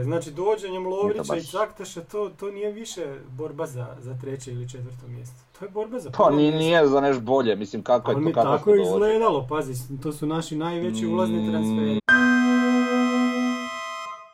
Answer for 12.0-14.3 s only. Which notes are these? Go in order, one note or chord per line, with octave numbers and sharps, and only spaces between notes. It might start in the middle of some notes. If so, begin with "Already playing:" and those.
B3 E5 C6 D#6 G6